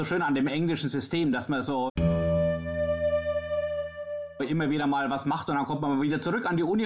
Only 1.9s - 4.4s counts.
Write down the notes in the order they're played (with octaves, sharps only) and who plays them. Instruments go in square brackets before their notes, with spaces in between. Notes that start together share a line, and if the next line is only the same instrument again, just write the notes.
[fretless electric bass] E2 [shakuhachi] D5